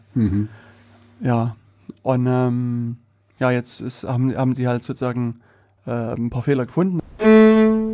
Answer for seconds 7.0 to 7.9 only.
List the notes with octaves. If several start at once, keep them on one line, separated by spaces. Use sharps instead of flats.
A3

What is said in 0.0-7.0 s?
Mhm. Ja, und ähm, ja, jetzt ist, haben, haben die halt sozusagen äh, ein paar Fehler gefunden.